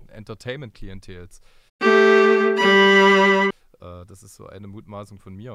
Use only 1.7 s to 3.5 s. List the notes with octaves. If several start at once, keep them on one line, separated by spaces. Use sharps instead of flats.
A3 G4
G3 B5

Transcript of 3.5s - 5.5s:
Äh, das ist so eine Mutmaßung von mir.